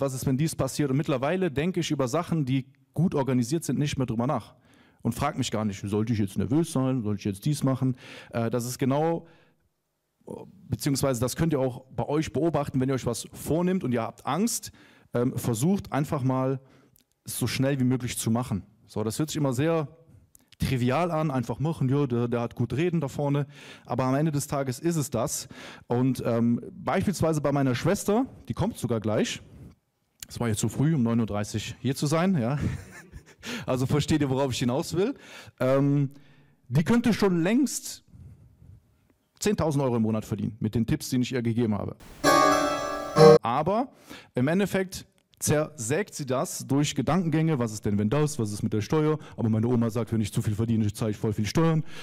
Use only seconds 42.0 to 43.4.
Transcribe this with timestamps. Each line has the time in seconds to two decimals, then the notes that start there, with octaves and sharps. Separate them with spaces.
42.24 D4 D#4 G4 C#5 F#5 G#5
42.52 E5
43.16 G2 D#3 F#3 G3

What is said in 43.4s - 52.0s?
Aber im Endeffekt zersägt sie das durch Gedankengänge, was ist denn, wenn das, was ist mit der Steuer, aber meine Oma sagt, wenn ich zu viel verdiene, zahle ich voll viel Steuern.